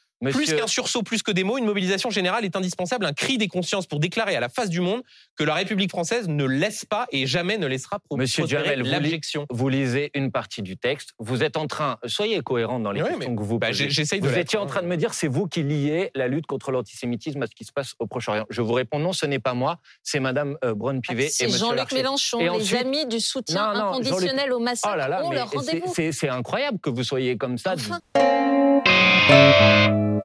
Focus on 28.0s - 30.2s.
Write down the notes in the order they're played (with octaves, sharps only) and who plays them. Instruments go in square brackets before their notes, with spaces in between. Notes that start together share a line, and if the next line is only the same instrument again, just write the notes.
[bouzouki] A#3 C4 [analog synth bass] C#4
[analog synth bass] F#3 [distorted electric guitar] C5 D#5
[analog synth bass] C#3 [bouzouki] D5 E5
[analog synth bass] G#2